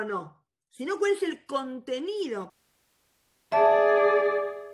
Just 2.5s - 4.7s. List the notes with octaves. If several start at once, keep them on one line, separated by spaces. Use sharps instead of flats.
G#4 D5 E5 A5